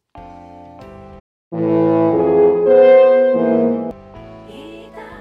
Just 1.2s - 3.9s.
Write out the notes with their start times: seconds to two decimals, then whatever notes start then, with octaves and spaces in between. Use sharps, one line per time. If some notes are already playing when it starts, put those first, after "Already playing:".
1.52 A2 E3
2.12 F2 G#4
2.66 B3 C5
3.32 G#2 E3 A#3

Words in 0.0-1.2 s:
飯